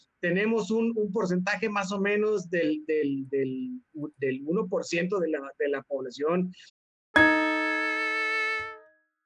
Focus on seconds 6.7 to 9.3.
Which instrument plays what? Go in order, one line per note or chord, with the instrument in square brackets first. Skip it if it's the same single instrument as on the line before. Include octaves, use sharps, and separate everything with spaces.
[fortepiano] D#4 [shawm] A4 [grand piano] G#6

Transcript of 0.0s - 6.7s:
tenemos un, un, porcentaje más o menos del, del, del, del 1% de la, de la población